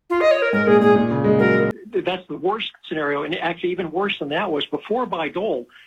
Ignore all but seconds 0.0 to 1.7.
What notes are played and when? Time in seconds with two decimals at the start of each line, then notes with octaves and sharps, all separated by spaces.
0.10 F4
0.21 D#5
0.31 C#5
0.42 A#4
0.53 G#2 A#4
0.67 A#2 G#4
0.81 A#2 G#4
0.96 A#2
1.11 C#3
1.24 G#3
1.39 F#3 A#4